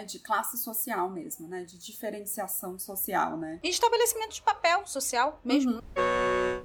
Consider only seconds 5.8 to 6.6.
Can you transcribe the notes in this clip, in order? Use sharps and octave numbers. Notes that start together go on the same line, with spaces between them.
B2 F#3 C#5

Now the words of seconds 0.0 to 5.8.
De classe social mesmo, né? De diferenciação social, né? E estabelecimento de papel social mesmo, uhum.